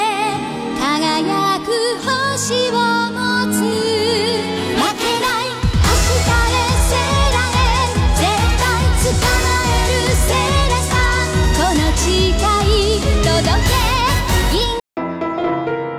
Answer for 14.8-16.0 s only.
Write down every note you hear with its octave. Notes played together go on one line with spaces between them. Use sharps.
F2 E4
E4
F4
C#3 E3 E4
A#4